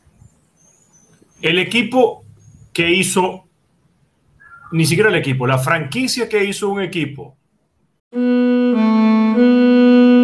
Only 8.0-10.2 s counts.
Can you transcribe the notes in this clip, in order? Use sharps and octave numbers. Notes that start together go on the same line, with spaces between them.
B3
A3
B3